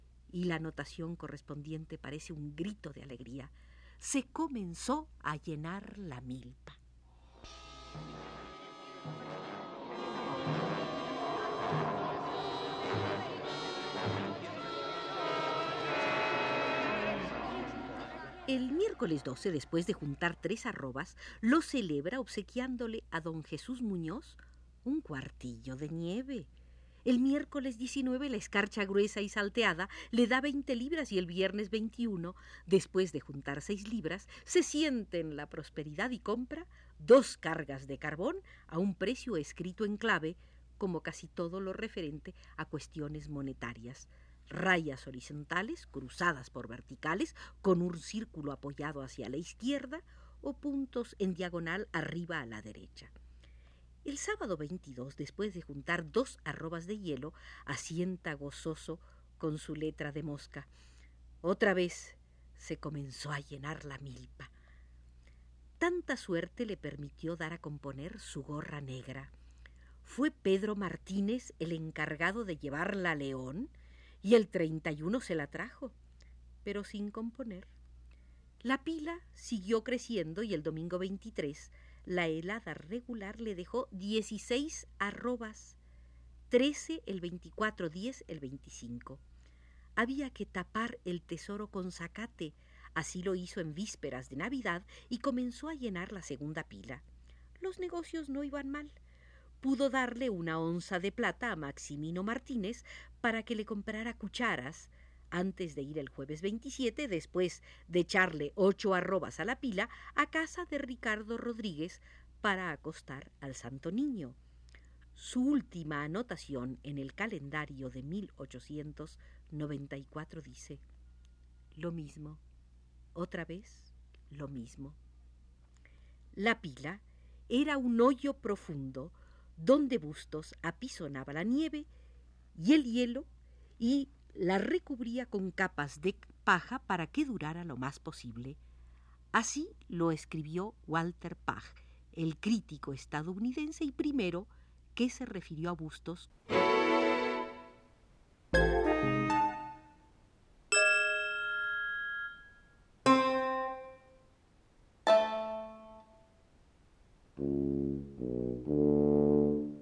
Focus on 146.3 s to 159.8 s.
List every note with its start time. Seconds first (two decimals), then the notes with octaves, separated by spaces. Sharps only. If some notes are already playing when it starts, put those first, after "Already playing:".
146.50 B3 E4 F#4 A4 A#4 C#5
148.53 A1 F4 G4 A4 C5 G#6
148.84 D#4
149.03 C3 G#3
149.30 F#5 A5
150.72 G#4 D#5 F6 G#6 E7
153.06 C4
155.07 A3 E5 A5
157.39 C#2
158.19 B1
158.68 D2